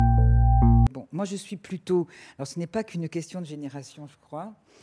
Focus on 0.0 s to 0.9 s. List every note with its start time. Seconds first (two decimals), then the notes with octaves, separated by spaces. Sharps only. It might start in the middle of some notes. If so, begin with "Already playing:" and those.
Already playing: A#1 A#2 G5
0.18 A#1
0.62 A#2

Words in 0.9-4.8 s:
Bon, moi je suis plutôt, alors ce n'est pas qu'une question de génération, je crois,